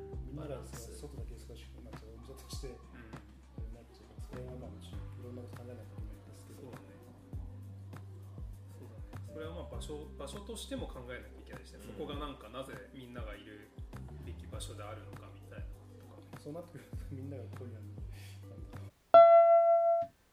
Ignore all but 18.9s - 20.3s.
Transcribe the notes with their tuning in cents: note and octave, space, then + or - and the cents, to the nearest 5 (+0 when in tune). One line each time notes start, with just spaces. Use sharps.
E5 +40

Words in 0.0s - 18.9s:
みんなが外だけ忙しくなっちゃうお店としてうん。なっちゃうそれはまあもちろんいろんなこと考えないといけないんですけどそうだね。そうだねそれはまあ場所場所としても考えなきゃいけないしね、うんそこがなんかなぜみんながいるべき場所であるのかみたいなこととかねそうなってくるとみんながここに